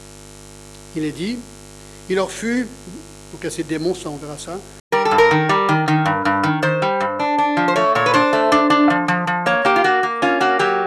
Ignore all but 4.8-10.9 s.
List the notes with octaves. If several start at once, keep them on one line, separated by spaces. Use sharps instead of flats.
G3 A#4
A4
G2
A#4
D#3
G3
D#3
D#3
G2
G2
D#3
D#3 C5
G3
G2
D4
D4
F3
C5
A3 C#5
A#2 C#5
B4
D4 C5
A3
D4
D4
F3
F3
F3
A#3 C#5
A#3 G4
F4
A#3 F#4
A#3
C#4 F4
A#3 F#4
F#3 G4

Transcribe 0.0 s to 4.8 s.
il est dit, il leur fut, donc à ces démons, ça on verra ça,